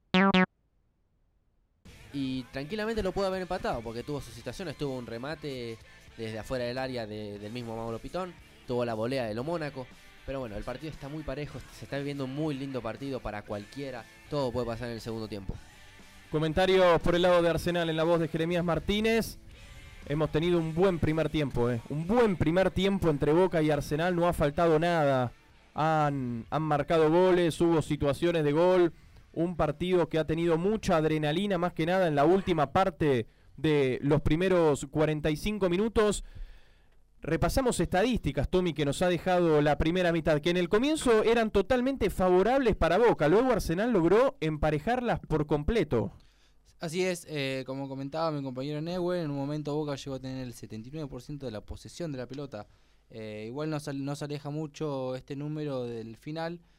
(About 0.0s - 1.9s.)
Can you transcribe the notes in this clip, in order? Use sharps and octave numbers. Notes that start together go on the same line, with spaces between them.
F#3
G3
F#3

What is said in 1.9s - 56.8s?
Y tranquilamente lo pudo haber empatado porque tuvo sus situaciones, tuvo un remate desde afuera del área de- del mismo Mauro Pitón, tuvo la volea de lo Mónaco. Pero bueno, el partido está muy parejo, se está viviendo un muy lindo partido para cualquiera, todo puede pasar en el segundo tiempo. Comentarios por el lado de Arsenal en la voz de Jeremías Martínez. Hemos tenido un buen primer tiempo, eh. un buen primer tiempo entre Boca y Arsenal, no ha faltado nada. Han, han marcado goles, hubo situaciones de gol, un partido que ha tenido mucha adrenalina, más que nada en la última parte de los primeros 45 minutos. Repasamos estadísticas, Tommy, que nos ha dejado la primera mitad, que en el comienzo eran totalmente favorables para Boca, luego Arsenal logró emparejarlas por completo. Así es, eh, como comentaba mi compañero Neue, en un momento Boca llegó a tener el 79% de la posesión de la pelota. Eh, igual no, no se aleja mucho este número del final.